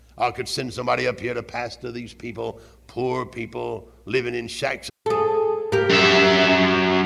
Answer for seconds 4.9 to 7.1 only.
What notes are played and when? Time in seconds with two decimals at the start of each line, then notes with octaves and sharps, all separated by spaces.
5.06 G#4 A4
5.72 G4 A#4
5.90 F#2 E5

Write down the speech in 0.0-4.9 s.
I could send somebody up here to pastor these people, poor people living in shacks